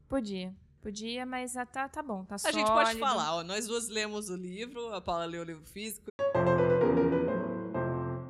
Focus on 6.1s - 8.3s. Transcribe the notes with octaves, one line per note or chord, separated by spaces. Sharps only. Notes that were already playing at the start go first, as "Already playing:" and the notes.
C#5
F2 C3 F3 C5
C5
B4
B4
E2 C#3 F3 A#4
A#4
B4
A2 F#3 C5
F2 C3 F3 C5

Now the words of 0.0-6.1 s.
Podia. Podia, mas tá, tá bom. Tá A sólido. gente pode falar, ó, nós duas lemos o livro, a Paula leu o livro físico,